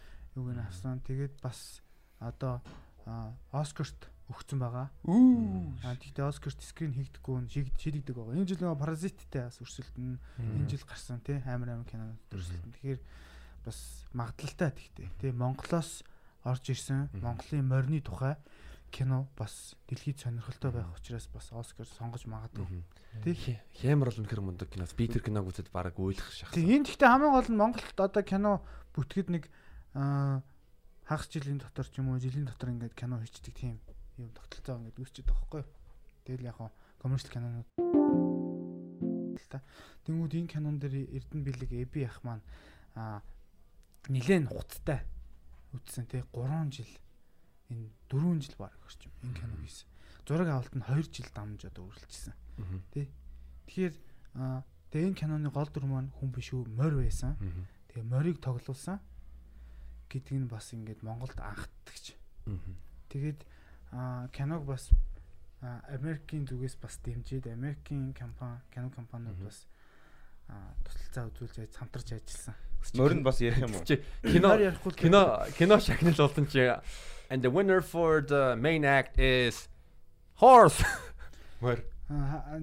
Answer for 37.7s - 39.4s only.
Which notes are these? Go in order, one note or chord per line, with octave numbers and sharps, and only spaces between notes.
F4
D4 G4
F3 C4
F3 A3 C4 F4